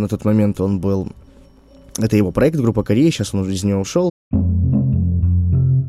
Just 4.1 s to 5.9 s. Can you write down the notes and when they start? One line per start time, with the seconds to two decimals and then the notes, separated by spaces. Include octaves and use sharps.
4.33 F2 G#3 C4
4.63 C3
4.73 G#3 C4
4.93 F2
5.22 F2
5.52 C3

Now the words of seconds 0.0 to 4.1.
На тот момент он был... Это его проект, группа Корея, сейчас он уже из него ушел.